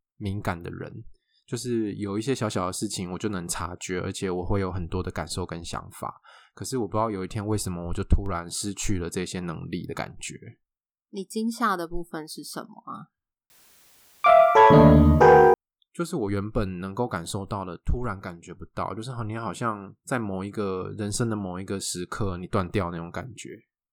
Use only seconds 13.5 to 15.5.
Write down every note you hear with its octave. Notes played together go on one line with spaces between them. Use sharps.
E5 F5 D6
A4 C#5 B5 G#6
D#2 D3 A3 D4 D#5
F#4 G#4 A#4 B4 G5